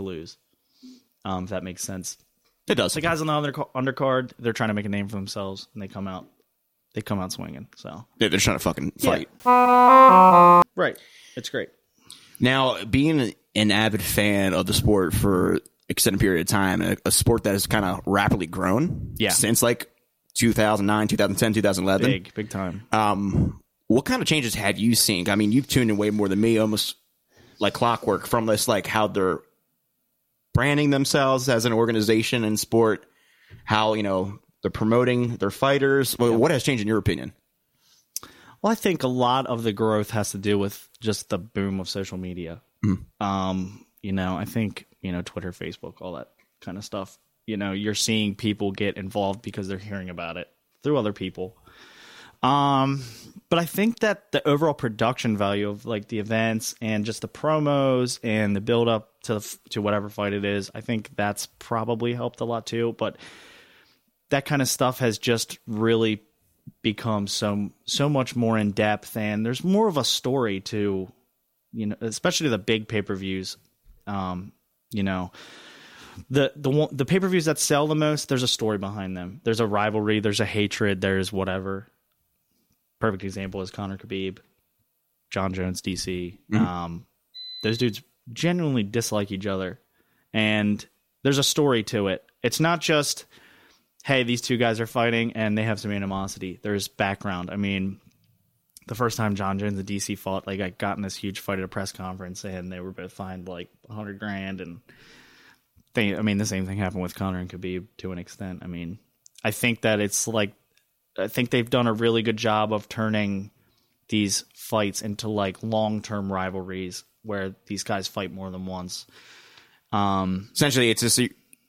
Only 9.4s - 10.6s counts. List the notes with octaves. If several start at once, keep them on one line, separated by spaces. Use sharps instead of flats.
B3
B3
C4
F#3
F3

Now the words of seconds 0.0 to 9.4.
lose. Um, if that makes sense. it does. The guys on the other undercard, they're trying to make a name for themselves, and they come out, they come out swinging. So Yeah, they're trying to fucking fight.